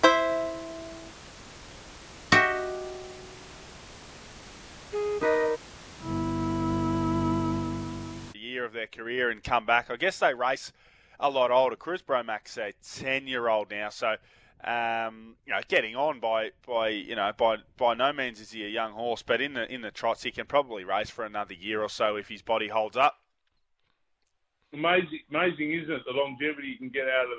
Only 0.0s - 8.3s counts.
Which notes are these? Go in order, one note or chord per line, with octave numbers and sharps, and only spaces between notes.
E4 C5 E5
F#4 G4 D#5 E5 F#5
G#4
D#4 A#4 B4 D5 D#5
G1 E4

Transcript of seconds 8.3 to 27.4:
year of their career and come back. I guess they race a lot older. Cruz Bromac's a ten-year-old now, so um, you know, getting on by by you know by by no means is he a young horse, but in the in the trots he can probably race for another year or so if his body holds up. Amazing, amazing, isn't it? The longevity you can get out of